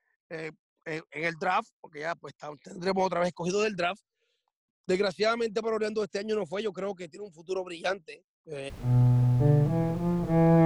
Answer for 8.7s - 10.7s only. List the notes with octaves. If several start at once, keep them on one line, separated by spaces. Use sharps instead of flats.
B2
D3
E3
F3
E3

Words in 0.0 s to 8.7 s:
eh, en, el draft, porque ya pues tendremos otra vez escogido del draft. Desgraciadamente para Orlando este año no fue, yo creo que tiene un futuro brillante, eh,